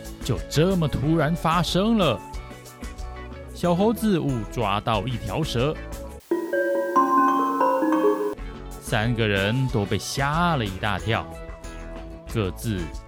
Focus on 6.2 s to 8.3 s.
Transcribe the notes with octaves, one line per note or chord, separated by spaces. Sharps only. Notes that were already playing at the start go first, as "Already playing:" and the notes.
F4
C#5
F4
C#4 C6
C#4
C#6
A#4
C5 B5
D#4
C#6
G#4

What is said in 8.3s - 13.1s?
三个人都被吓了一大跳，各自